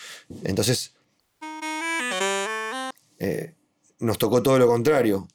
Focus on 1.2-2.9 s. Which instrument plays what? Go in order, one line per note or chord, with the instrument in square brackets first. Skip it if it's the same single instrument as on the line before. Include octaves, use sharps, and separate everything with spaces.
[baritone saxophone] D#4
D#4
E4
B3
F#3
G3
A3
C4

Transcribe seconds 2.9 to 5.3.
eh, nos tocó todo lo contrario.